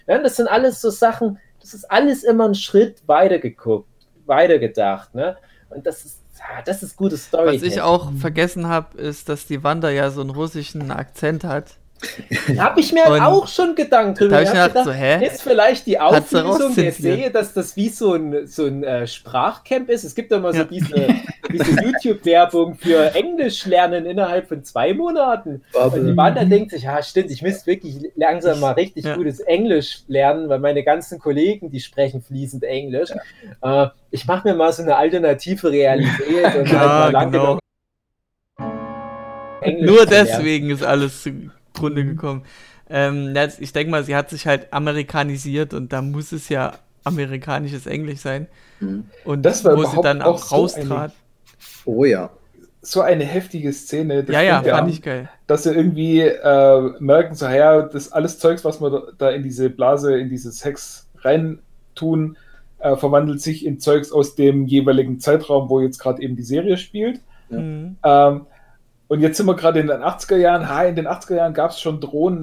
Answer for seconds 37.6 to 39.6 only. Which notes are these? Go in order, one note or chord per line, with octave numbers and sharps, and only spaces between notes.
D2 A#2 A3 C#5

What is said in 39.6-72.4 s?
Englisch Nur deswegen ist alles zugrunde gekommen. Ähm, ich denke mal, sie hat sich halt amerikanisiert und da muss es ja amerikanisches Englisch sein. Mhm. Und Das war wo sie überhaupt dann auch auch so raustrat. Oh ja. So eine heftige Szene. das ja, ja, fand ich geil. dass sie irgendwie äh, merken, so, ja, das alles Zeugs, was wir da- in diese Blase, in dieses Hex reintun, äh, verwandelt sich in Zeugs aus dem jeweiligen Zeitraum, wo jetzt gerade eben die Serie spielt. Mhm. Ähm, und jetzt sind wir gerade in den 80er Jahren. Ha, in den 80er Jahren gab es schon Drohnen.